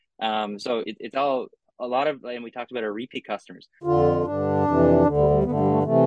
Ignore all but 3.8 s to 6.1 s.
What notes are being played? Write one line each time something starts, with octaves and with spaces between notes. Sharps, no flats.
F2 D3 F4
G2 D3 D4
F2 C3 E3
D2 D3
G3
G3
G2 D3 B3
A3
G3
A3
C3 E3 A3